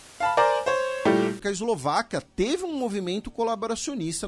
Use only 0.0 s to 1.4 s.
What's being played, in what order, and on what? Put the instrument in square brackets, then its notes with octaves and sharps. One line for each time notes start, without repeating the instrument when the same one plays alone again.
[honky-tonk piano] F5 A5 B5
A#4 C5 D5 G#5 A#5
C5 C#5
A#2 G3 A3 E4 G4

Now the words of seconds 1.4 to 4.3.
que a Eslováquia teve um movimento colaboracionista